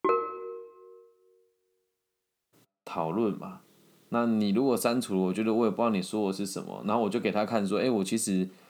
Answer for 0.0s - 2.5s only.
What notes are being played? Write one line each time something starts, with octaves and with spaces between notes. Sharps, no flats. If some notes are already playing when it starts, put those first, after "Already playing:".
F#4 A#4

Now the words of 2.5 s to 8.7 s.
讨论嘛。那你如果删除，我觉得我也不知道你说的是什么。然后我就给他看说：，哎，我其实。”